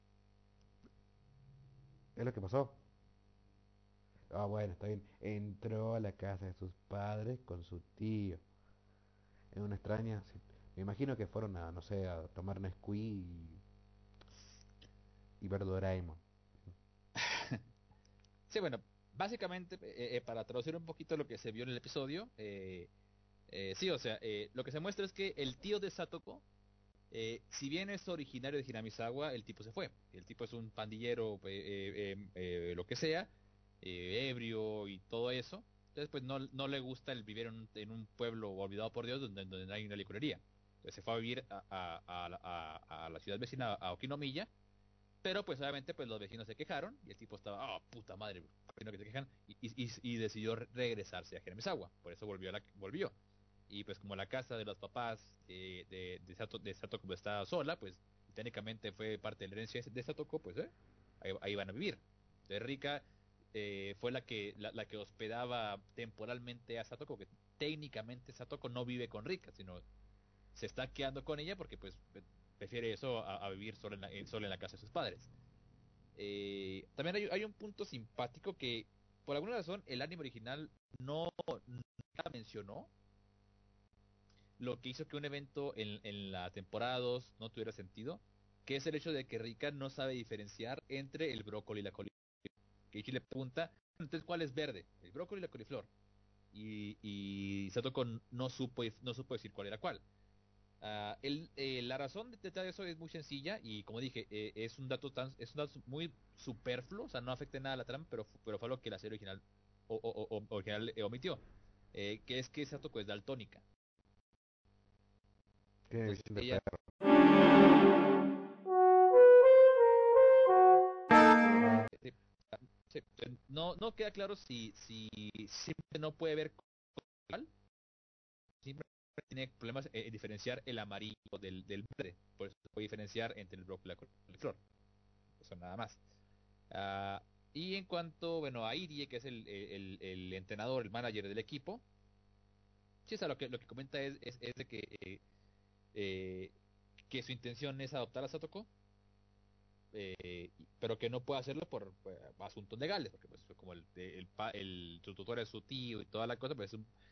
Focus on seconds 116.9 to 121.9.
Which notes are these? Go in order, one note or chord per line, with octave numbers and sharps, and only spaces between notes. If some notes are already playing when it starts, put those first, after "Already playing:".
D#3 G3 A3 C#4 D4 F4
F#4
B4
C5
A#4
C5
F#4
A#3 D#4 A4 A5
G#2
A2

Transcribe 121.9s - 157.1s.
eh, no, no queda claro si, si siempre no puede ver igual, siempre tiene problemas en diferenciar el amarillo del, del verde, por eso puede diferenciar entre el brócoli y la coliflor. Eso nada más. Ah, y en cuanto, bueno, a Irie, que es el, el- el entrenador, el manager del equipo, sí, o sea, lo que, lo que comenta es, es, es de que, eh, eh, que su intención es adoptar a Satoko, eh, pero que no puede hacerlo por pues, asuntos legales, porque pues como el, el, el su tutor es su tío y toda la cosa, pues es un,